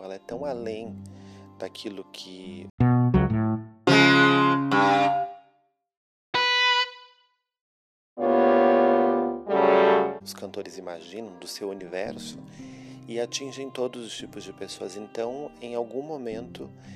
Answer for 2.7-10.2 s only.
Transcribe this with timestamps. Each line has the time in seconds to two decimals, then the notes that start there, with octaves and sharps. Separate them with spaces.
2.80 B2
3.14 C#2 F#3
3.30 A2
3.87 C#3 F3 G#3
4.71 G2
6.35 B4
8.19 D2 A#3 B3 F4 G4 C#5
9.48 F#2 C#3 G3 A3 F#4 A4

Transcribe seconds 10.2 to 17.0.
os cantores imaginam, do seu universo, e atingem todos os tipos de pessoas. Então, em algum momento,